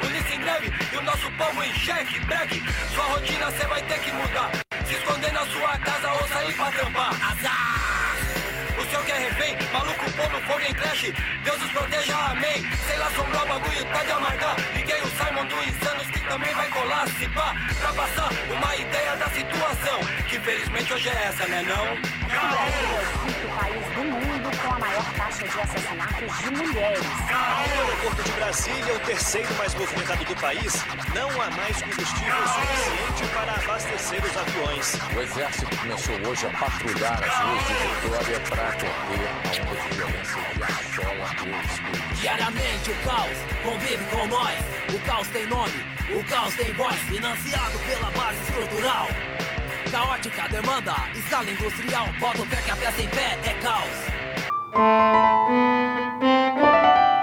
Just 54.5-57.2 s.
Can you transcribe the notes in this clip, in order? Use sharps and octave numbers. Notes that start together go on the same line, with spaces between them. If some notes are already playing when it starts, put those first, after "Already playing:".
Already playing: D6
A3 C6
C6
B5
A5
B3
C4
D4 D5
E5
F#5
G5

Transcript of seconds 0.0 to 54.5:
Polícia em greve e o nosso povo em xeque, breque. Sua rotina cê vai ter que mudar. Se esconder na sua casa ou sair pra trampar. Azar! O senhor que é refém, maluco pondo fogo em creche. Deus os proteja, amém. Sei lá, sobrou o bagulho, tá de amargar. Liguei o Simon do Insanos que também vai colar, se pá. Pra passar uma ideia da situação. Que felizmente hoje é essa, né não? O Brasil é o quinto país do mundo com a maior taxa de assassinatos de mulheres. No aeroporto de Brasília, o terceiro mais movimentado do país, não há mais combustível suficiente para abastecer os aviões. O exército começou hoje a patrulhar as ruas de Vitória para conter a onda de violência que assola o. Diariamente o caos convive com nós. O caos tem nome, o caos tem voz, financiado pela base estrutural. Caótica demanda, escala industrial, bota o pé que a peça em pé é caos.